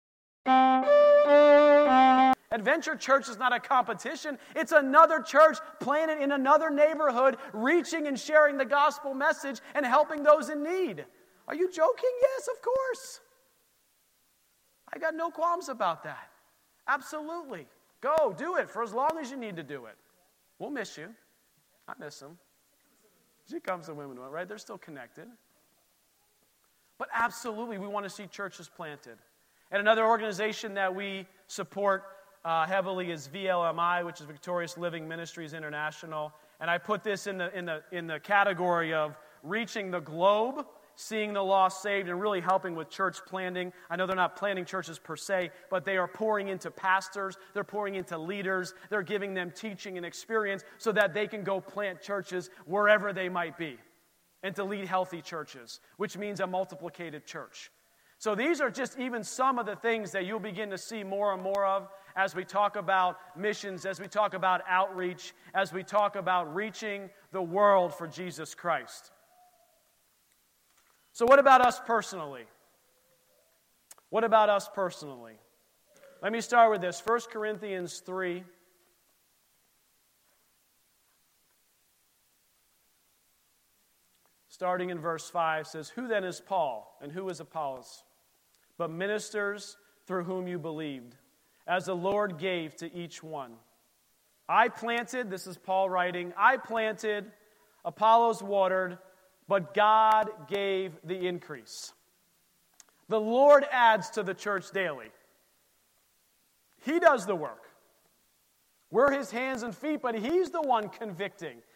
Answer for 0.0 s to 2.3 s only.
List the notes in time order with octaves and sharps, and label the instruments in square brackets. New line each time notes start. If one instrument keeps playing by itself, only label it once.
[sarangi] C4
D5
D4
C4